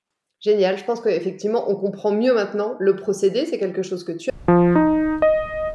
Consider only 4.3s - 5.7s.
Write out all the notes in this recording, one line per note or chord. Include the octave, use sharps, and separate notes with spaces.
F3
D#4
D#5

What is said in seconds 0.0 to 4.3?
Génial, je pense qu'effectivement, on comprend mieux maintenant le procédé, c'est quelque chose que tu